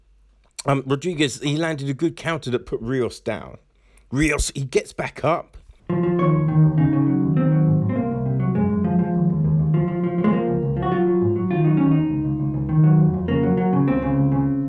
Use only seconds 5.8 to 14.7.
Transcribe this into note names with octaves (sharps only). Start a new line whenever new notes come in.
F3
F3
D#3 C#5
D#2
D#3
D#2
C#3 D#4
C#3
F#3
D#2
D#3 C4
F#3
G#2
G#2
C4
C2 A#3
C2
C3
F#3
F#2 G#3
F#2
F3
F3
D#2
D#2
D#2
D#2
F3
F3
F3
F3
G#3
F3 A#3
C#2
C#2
F3
F#4
F#3 F4
F#3
G#2
F#3
D#3 F4
F#3 D#4
D#3 C#4
D#2 D#4
C#2
C#2
C#2
C#2
D#3
F#3
F2
F2
C#3 A#3
F#3
F#3
C#3
C#2 C4
C#3
C#2
C#3